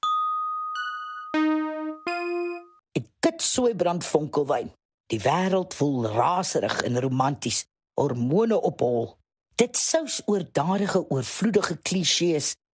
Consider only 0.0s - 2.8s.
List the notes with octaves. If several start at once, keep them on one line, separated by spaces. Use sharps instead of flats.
D#6
F#6
D#4
F4 D#7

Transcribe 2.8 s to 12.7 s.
'n kitsooi brandvonkelwyn. Die wêreld voel raserig en romanties, hormone ophol. Dit sous oordadige oorvloedige klisjées